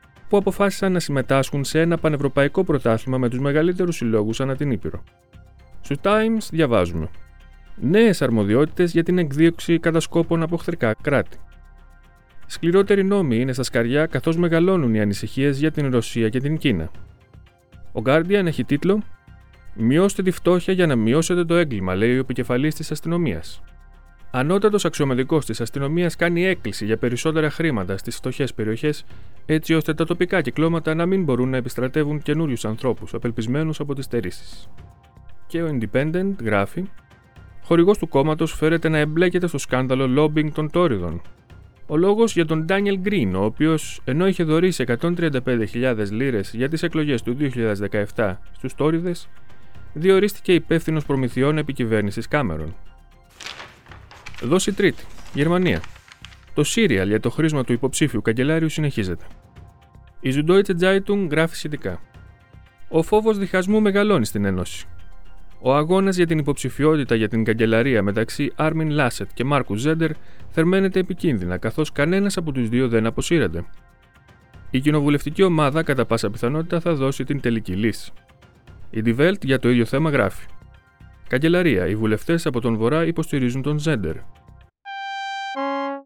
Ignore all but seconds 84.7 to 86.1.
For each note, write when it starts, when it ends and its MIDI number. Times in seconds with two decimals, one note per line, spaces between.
84.88 85.54 79
85.56 85.98 61
85.56 85.87 84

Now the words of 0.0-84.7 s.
που αποφάσισαν να συμμετάσχουν σε ένα πανευρωπαϊκό πρωτάθλημα με τους μεγαλύτερους συλλόγους ανά την Ήπειρο. Στους Times διαβάζουμε νέες αρμοδιότητες για την εκδίωξη κατασκόπων από χθρικά κράτη. Σκληρότεροι νόμοι είναι στα σκαριά καθώς μεγαλώνουν οι ανησυχίες για την Ρωσία και την Κίνα. Ο Guardian έχει τίτλο Μειώστε τη φτώχεια για να μειώσετε το έγκλημα, λέει ο επικεφαλής της αστυνομίας. Ανώτατος αξιωματικός της αστυνομίας κάνει έκκληση για περισσότερα χρήματα στις φτωχές περιοχές, έτσι ώστε τα τοπικά κυκλώματα να μην μπορούν να επιστρατεύουν καινούριους ανθρώπους απελπισμένους από τις στερήσεις. Και ο Independent γράφει χορηγός του κόμματος φέρεται να εμπλέκεται στο σκάνδαλο lobbying των Τόριδων. Ο λόγος για τον Ντάνιελ Γκριν, ο οποίος ενώ είχε δωρήσει 135.000 λίρες για τις εκλογές του 2017 στους Τόριδες, διορίστηκε υπεύθυνος προμηθειών επικυβέρνησης Κάμερον. Δόση τρίτη. Γερμανία. Το σύριαλ για το χρήσμα του υποψήφιου καγκελάριου συνεχίζεται. Η Süddeutsche Zeitung γράφει σχετικά. Ο φόβος διχασμού μεγαλώνει στην Ένωση. Ο αγώνας για την υποψηφιότητα για την καγκελαρία μεταξύ Άρμιν Λάσετ και Μάρκου Ζέντερ θερμαίνεται επικίνδυνα, καθώς κανένας από τους δύο δεν αποσύρεται. Η κοινοβουλευτική ομάδα κατά πάσα πιθανότητα θα δώσει την τελική λύση. Η Die Welt για το ίδιο θέμα γράφει. Καγκελαρία, οι βουλευτές από τον Βορρά υποστηρίζουν τον Ζέντερ.